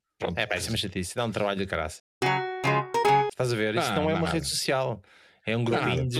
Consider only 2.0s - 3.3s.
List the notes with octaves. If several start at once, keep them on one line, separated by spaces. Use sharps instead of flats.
C#3 F#3 F#4
C#3 F3 G#3
A#4
C#3 F#3 G#4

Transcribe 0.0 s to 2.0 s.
Pronto. É, pá, isso é uma chatice, dá um trabalho de caraça.